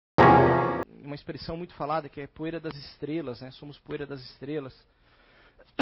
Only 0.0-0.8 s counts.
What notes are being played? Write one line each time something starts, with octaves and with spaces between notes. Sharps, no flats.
E2 C3 F3 A#3 C#4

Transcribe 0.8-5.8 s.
uma expressão muito falada que é poeira das estrelas, né? somos poeira das estrelas,